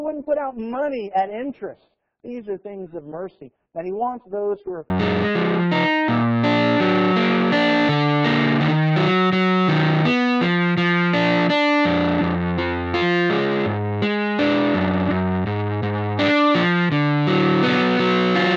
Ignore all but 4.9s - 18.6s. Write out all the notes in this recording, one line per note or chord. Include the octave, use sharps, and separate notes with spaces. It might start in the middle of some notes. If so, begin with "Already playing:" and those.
Already playing: F#2
G#3
F3
D#4
A#2
D4
F#3
A#3
D4
D3
A#3
D#3
F#3
F#3
D#3
B3
F3
F3
D4
D4
F2
F2
F3
F4
G#3
G#2
G#3
D4
F#2
F#2
G#2
G#2
D4
F3
D3
F#3
B3
F#3
F4